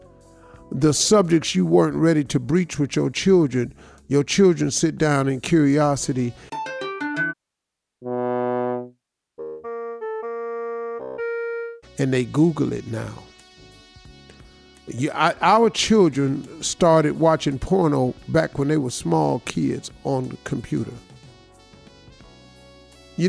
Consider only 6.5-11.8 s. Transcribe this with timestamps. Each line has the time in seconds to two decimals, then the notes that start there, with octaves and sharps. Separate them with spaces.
6.52 A5
6.66 C5
6.81 G4
7.01 D4
7.16 E3
8.04 B2
9.38 D#2
9.64 A#3
10.01 A4
10.23 A#3
10.99 C2
11.18 A#4